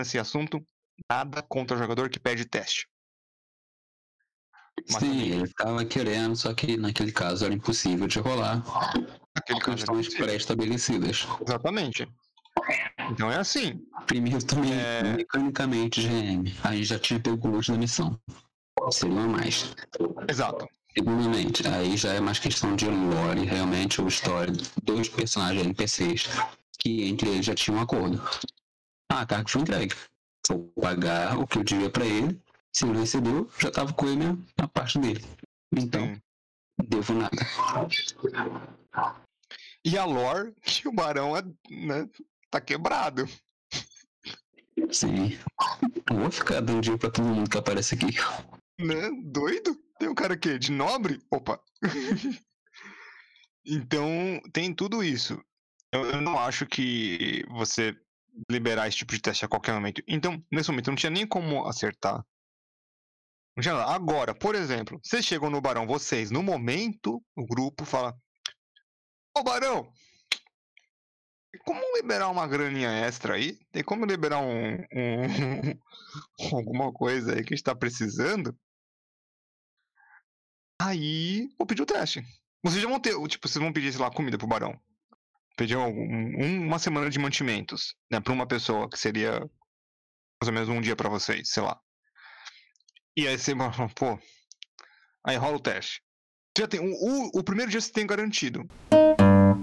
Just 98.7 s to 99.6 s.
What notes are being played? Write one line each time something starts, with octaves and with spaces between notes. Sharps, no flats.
D#4
G2